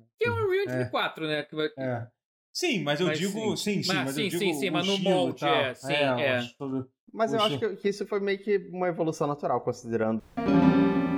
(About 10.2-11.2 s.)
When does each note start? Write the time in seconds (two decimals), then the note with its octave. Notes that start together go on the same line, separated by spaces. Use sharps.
10.37 A#3
10.46 G3 C#4
10.54 F3
10.59 G3 C4
10.71 C#4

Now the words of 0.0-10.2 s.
né? Que é um Unreal Engine É. 4, né? Que vai- É. Sim, mas eu Mas digo. Sim, sim, Mas mas, sim, eu digo. sim, sim, mas no molde, tal. é, sim, é. acho todo- Mas eu acho que, que isso foi meio que uma evolução natural, considerando